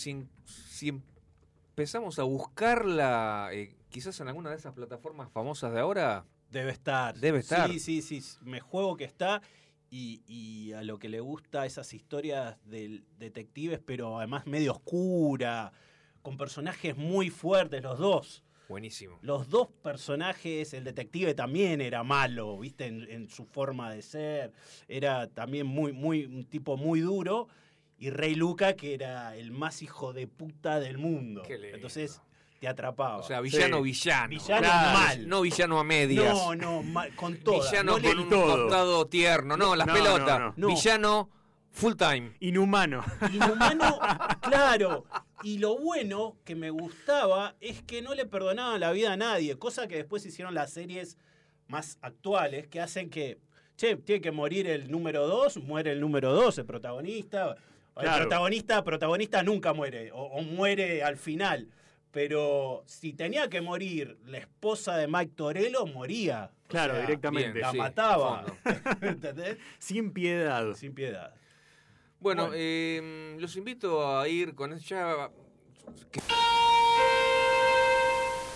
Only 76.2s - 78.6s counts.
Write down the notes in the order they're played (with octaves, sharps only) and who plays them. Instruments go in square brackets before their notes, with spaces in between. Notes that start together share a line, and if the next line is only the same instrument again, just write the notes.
[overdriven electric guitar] A#4
[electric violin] C5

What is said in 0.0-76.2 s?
si, si empezamos a buscarla, eh, quizás en alguna de esas plataformas famosas de ahora. Debe estar. Debe estar. Sí, sí, sí. Me juego que está. Y, y a lo que le gusta esas historias de detectives, pero además medio oscura, con personajes muy fuertes, los dos. Buenísimo. Los dos personajes, el detective también era malo, viste, en, en su forma de ser. Era también muy, muy, un tipo muy duro. Y Rey Luca, que era el más hijo de puta del mundo. Qué lindo. Entonces te atrapaba. O sea, villano, Sí. villano. Villano Claro, mal. No villano a medias. no, no, mal- con todo. villano no con un todo. costado tierno. No, las No, pelotas. no, no. No. Villano full time. Inhumano. Inhumano, claro. Y lo bueno que me gustaba es que no le perdonaban la vida a nadie, cosa que después hicieron las series más actuales que hacen que, che, tiene que morir el número 2, muere el número 2, el protagonista. El Claro. protagonista, protagonista nunca muere, o, o muere al final. Pero si tenía que morir la esposa de Mike Torello, moría. O Claro, sea, directamente. bien, La sí, mataba. ¿Entendés? Sin piedad. Sin piedad. Bueno, Bueno. eh, los invito a ir con ya que